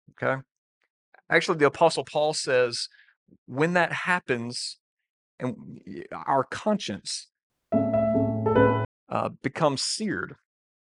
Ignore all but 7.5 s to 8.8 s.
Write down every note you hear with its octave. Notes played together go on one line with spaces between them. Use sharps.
A2 A3 C#4 E5
E5
A2 A3 C#4
A4
A2 A3 C#4 B4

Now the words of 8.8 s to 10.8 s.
uh, becomes seared,